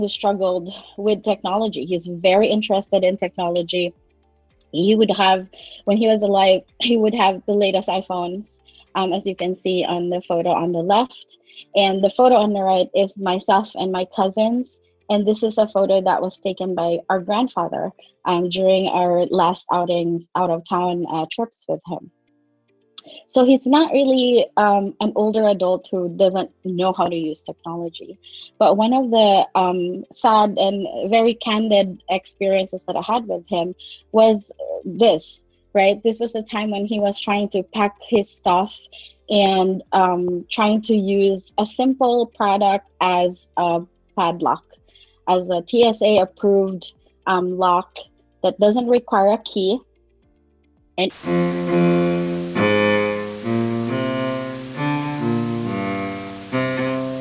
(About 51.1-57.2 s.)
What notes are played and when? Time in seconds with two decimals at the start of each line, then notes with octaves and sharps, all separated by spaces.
51.23 F2
51.67 F2
52.55 G#2
53.43 A#2
53.87 C3
54.76 D3
55.19 A#2
55.63 G2
56.51 C3